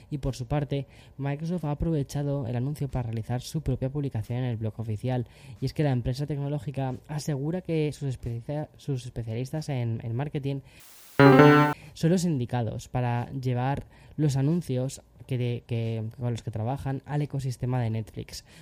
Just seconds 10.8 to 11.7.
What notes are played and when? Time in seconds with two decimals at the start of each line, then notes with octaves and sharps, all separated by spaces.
11.19 C#3
11.26 G4
11.32 C4
11.39 D3